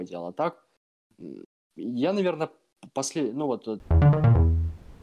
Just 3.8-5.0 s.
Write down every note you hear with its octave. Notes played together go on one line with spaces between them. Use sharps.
E2
D3
D#3
A#2
E2